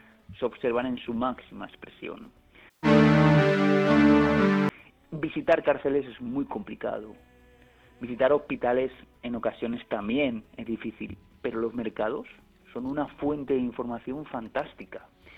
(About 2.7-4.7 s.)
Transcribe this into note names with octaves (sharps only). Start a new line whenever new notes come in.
D#2 D#3 A3 D4
D3 G3 D4
D#2 D3 A3 D4
D3 G3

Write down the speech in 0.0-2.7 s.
se observan en su máxima expresión.